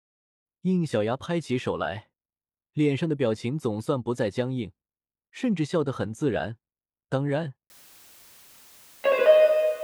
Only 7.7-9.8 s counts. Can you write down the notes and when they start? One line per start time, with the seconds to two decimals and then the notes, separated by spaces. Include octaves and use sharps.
9.05 C#5
9.12 C5
9.19 B4
9.26 D#5